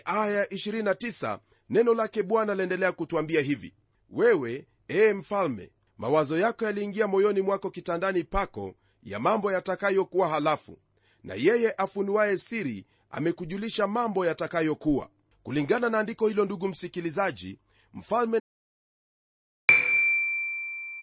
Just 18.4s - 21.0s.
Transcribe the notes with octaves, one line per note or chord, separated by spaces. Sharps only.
D7